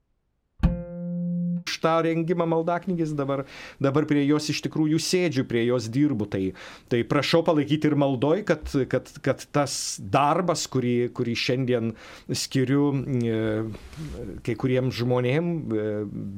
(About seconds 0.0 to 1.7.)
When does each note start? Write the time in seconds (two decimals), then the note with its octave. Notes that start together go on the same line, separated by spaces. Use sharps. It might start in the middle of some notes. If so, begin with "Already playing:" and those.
0.63 F3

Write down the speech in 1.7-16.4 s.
už tą rengimą maldaknygės, dabar, dabar prie jos iš tikrųjų sėdžiu, prie jos dirbu. Tai, tai prašau palaikyti ir maldoj, kad, kad, kad tas darbas, kurį, kurį šiandien skiriu e, kai kuriems žmonėms, e,